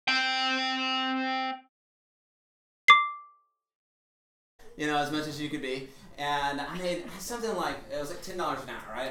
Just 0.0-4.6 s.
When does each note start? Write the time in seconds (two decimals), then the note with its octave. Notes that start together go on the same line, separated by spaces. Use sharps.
0.08 C4 G5
2.88 D6 C7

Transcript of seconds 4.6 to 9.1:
you know, as much as you could be. And I made something like it was like ten dollars an hour, right?